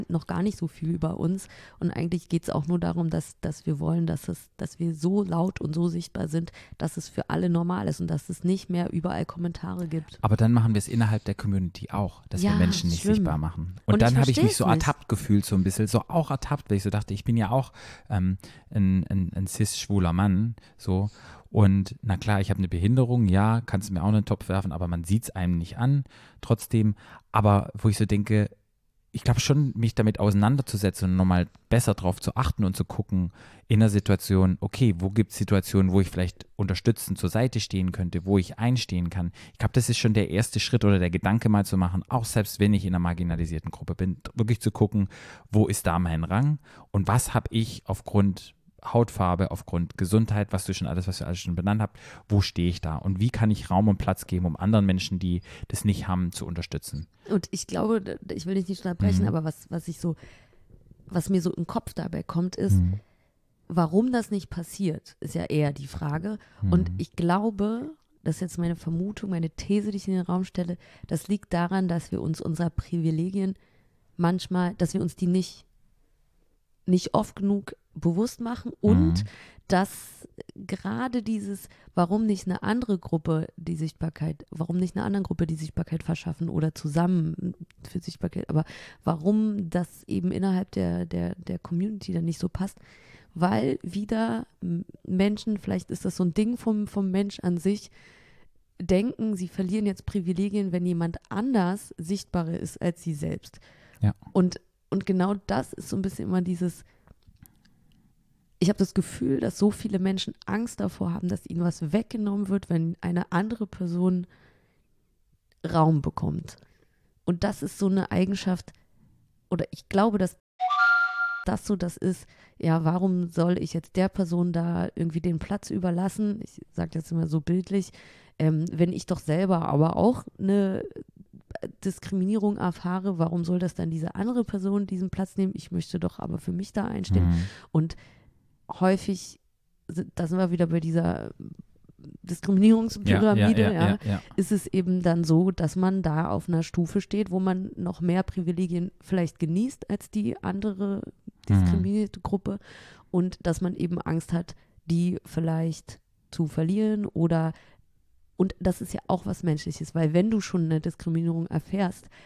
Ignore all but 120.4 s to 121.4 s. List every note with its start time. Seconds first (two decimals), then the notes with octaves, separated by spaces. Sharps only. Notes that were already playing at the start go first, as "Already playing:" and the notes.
120.60 F#5
120.69 D6
120.78 F6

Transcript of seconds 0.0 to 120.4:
noch gar nicht so viel über uns. Und eigentlich geht es auch nur darum, dass, dass wir wollen, dass es, dass wir so laut und so sichtbar sind, dass es für alle normal ist und dass es nicht mehr überall Kommentare gibt. Aber dann machen wir es innerhalb der Community auch, dass wir Ja, Menschen nicht schlimm. sichtbar machen. Und, Und dann habe ich mich so nicht. ertappt gefühlt, so ein bisschen, so auch ertappt, weil ich so dachte, ich bin ja auch ähm, ein, ein, ein cis-schwuler Mann, so. Und na klar, ich habe eine Behinderung, ja, kannst du mir auch in den Topf werfen, aber man sieht es einem nicht an, trotzdem. Aber wo ich so denke, ich glaube schon, mich damit auseinanderzusetzen und nochmal besser drauf zu achten und zu gucken in der Situation, okay, wo gibt es Situationen, wo ich vielleicht unterstützend zur Seite stehen könnte, wo ich einstehen kann. Ich glaube, das ist schon der erste Schritt oder der Gedanke mal zu machen, auch selbst wenn ich in einer marginalisierten Gruppe bin, wirklich zu gucken, wo ist da mein Rang und was habe ich aufgrund Hautfarbe, aufgrund Gesundheit, was du schon alles, was wir alles schon benannt habt, wo stehe ich da und wie kann ich Raum und Platz geben, um anderen Menschen, die das nicht haben, zu unterstützen. Und ich glaube, ich will dich nicht unterbrechen, Mhm. aber was, was ich so, was mir so im Kopf dabei kommt, ist, Mhm. warum das nicht passiert, ist ja eher die Frage. Und Mhm. ich glaube, das ist jetzt meine Vermutung, meine These, die ich in den Raum stelle, das liegt daran, dass wir uns unserer Privilegien manchmal, dass wir uns die nicht, nicht oft genug bewusst machen und Mhm. dass gerade dieses, warum nicht eine andere Gruppe die Sichtbarkeit, warum nicht einer anderen Gruppe die Sichtbarkeit verschaffen oder zusammen für Sichtbarkeit, aber warum das eben innerhalb der, der, der Community dann nicht so passt, weil wieder Menschen, vielleicht ist das so ein Ding vom, vom Mensch an sich, denken, sie verlieren jetzt Privilegien, wenn jemand anders sichtbarer ist als sie selbst. Ja. Und, und genau das ist so ein bisschen immer dieses, ich habe das Gefühl, dass so viele Menschen Angst davor haben, dass ihnen was weggenommen wird, wenn eine andere Person Raum bekommt. Und das ist so eine Eigenschaft, oder ich glaube, dass